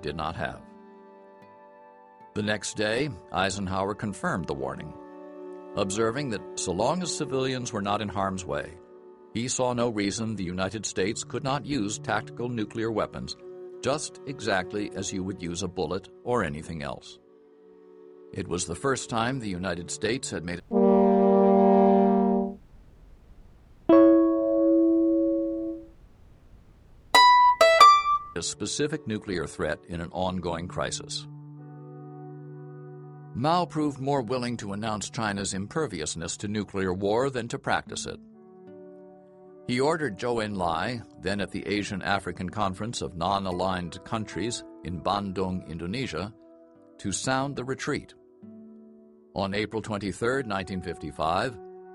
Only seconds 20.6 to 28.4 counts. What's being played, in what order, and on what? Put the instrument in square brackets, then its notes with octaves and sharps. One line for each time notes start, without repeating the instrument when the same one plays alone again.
[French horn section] G3 A#3
[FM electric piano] E4 C#5
[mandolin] B5
E5
D6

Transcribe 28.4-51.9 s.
a specific nuclear threat in an ongoing crisis. Mao proved more willing to announce China's imperviousness to nuclear war than to practice it. He ordered Zhou Enlai, then at the Asian African Conference of Non Aligned Countries in Bandung, Indonesia, to sound the retreat. On April 23, 1955,